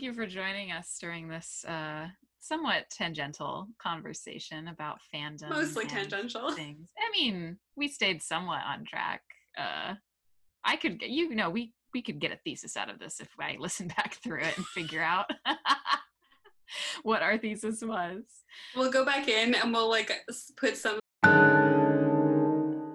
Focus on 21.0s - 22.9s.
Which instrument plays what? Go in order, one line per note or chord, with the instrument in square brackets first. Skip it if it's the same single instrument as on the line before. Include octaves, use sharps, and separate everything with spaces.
[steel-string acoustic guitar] D3 G#3 C#4 [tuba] D#3 [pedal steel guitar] A5 F#6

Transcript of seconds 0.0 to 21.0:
you for joining us during this uh, somewhat tangential conversation about fandom. Mostly tangential things. I mean, we stayed somewhat on track. Uh, I could, you know, we we could get a thesis out of this if I listen back through it and figure out what our thesis was. We'll go back in and we'll like put some